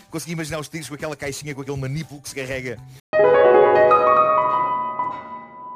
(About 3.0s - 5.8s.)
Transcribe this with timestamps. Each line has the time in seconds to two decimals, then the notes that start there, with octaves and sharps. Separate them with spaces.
3.13 D#5
3.19 G#4
3.24 B4
3.34 C#5
3.44 F#4
3.54 G#4
3.65 B4
3.75 D#5
3.91 D#6
4.07 C#6
4.16 D#6
4.38 B5
4.53 B5
4.99 B5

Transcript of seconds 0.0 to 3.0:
Consegui imaginar os tigres com aquela caixinha, com aquele manípulo que se carrega